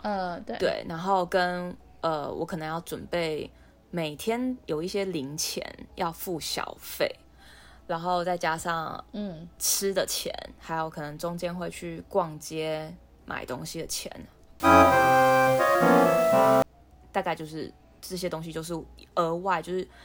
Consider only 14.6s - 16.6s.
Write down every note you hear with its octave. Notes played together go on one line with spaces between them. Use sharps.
F2 C#4 E4 G5 D#6
C3 C5 G5
F4 C#5 D#5
E3 F3 A#3 B3 C#4
E5
C3 G3 A3 C4